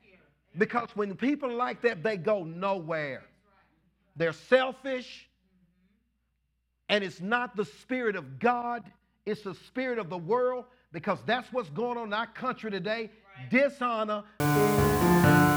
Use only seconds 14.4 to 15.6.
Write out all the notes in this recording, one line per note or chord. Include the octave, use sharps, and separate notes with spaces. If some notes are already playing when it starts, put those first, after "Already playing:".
Already playing: D3
G#3
D2
F3
D3